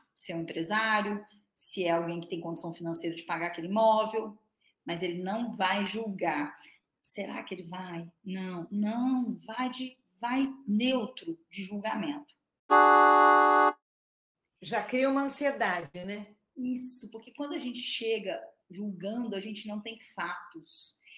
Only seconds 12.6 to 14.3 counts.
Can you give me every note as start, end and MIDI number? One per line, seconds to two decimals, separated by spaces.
12.70 13.68 62
12.70 13.68 66
12.70 13.68 68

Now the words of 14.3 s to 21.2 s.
Já cria uma ansiedade, né? Isso, porque quando a gente chega julgando, a gente não tem fatos.